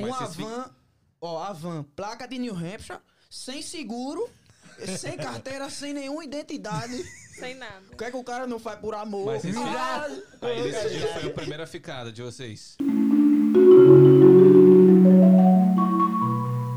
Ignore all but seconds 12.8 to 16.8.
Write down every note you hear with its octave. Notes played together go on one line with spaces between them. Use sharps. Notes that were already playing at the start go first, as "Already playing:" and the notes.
Already playing: C#4 E4
A3
D4
A3
C#4 F#4
E4
C#3
F#4
C#4
E4
F#3 F#4
G4
D4
F#4
F#3
E4
F#3
C#5
F#3
E5
F#3
F#5
A3
E4 C#6
A3 C#6
B2 B5
B2